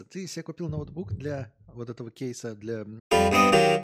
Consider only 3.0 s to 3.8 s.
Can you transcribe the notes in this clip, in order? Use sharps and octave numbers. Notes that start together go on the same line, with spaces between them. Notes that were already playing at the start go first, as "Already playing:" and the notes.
F2 G3 F4 B5
G2 B3 C4 D#5
D#3 F#3 F4 G4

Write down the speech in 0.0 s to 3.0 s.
Ты себе купил ноутбук для вот этого кейса, для